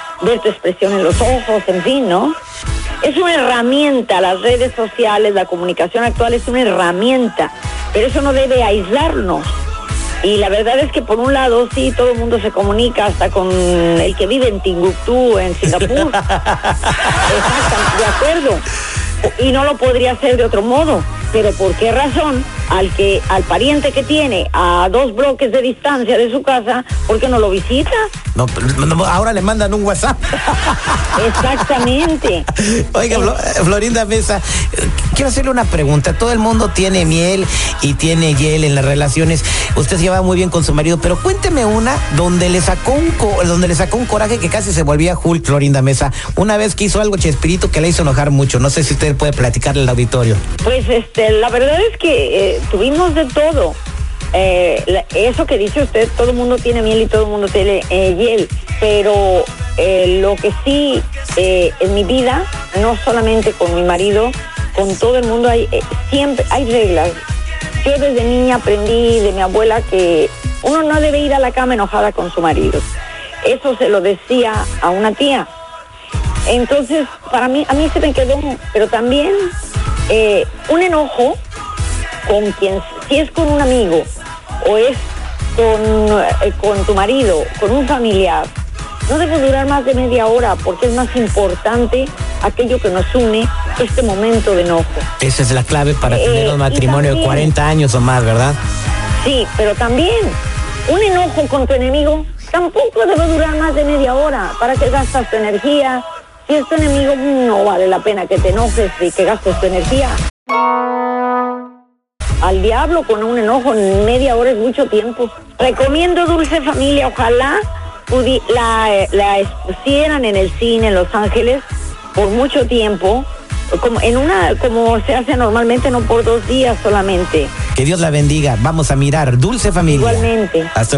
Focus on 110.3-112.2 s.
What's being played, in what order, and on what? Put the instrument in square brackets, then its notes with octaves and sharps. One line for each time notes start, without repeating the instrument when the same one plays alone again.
[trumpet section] B3 [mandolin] A#4 E5 C#6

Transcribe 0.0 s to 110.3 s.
ver tu expresión en los ojos, en fin, ¿no? Es una herramienta, las redes sociales, la comunicación actual es una herramienta, pero eso no debe aislarnos. Y la verdad es que por un lado sí, todo el mundo se comunica hasta con el que vive en Timbuktu, en Singapur. Exacto, de acuerdo. Y no lo podría hacer de otro modo. Pero ¿por qué razón? Al que, al pariente que tiene a dos bloques de distancia de su casa, ¿por qué no lo visita? No, no, ahora le mandan un WhatsApp. Exactamente. Oiga, eh, Florinda Mesa, quiero hacerle una pregunta. Todo el mundo tiene miel y tiene hiel en las relaciones. Usted se lleva muy bien con su marido, pero cuénteme una donde le sacó un co- donde le sacó un coraje que casi se volvía Hulk, Florinda Mesa. Una vez que hizo algo Chespirito que le hizo enojar mucho. No sé si usted puede platicarle al auditorio. Pues este, la verdad es que eh, tuvimos de todo. Eh, eso que dice usted, todo el mundo tiene miel y todo el mundo tiene eh, hiel, pero eh, lo que sí en mi vida, no solamente con mi marido, con todo el mundo hay siempre hay reglas. Yo desde niña aprendí de mi abuela que uno no debe ir a la cama enojada con su marido. Eso se lo decía a una tía. Entonces, para mí, a mí se me quedó, pero también un enojo con quien, si es con un amigo o es con, eh, con tu marido, con un familiar, no debe durar más de media hora porque es más importante aquello que nos une, este momento de enojo. Esa es la clave para tener un eh, matrimonio de 40 años o más, ¿verdad? Sí, pero también un enojo con tu enemigo tampoco debe durar más de media hora. ¿Para que gastas tu energía? Si es tu enemigo, no vale la pena que te enojes y que gastes tu energía